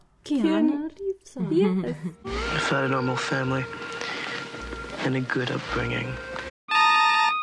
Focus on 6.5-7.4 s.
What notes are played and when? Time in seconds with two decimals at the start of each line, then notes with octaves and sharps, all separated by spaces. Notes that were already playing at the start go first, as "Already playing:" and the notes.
6.71 A5 A#5 D#6